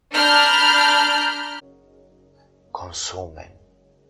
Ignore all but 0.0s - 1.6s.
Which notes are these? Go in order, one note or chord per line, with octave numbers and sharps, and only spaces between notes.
D4 A#5 B5 F6 G6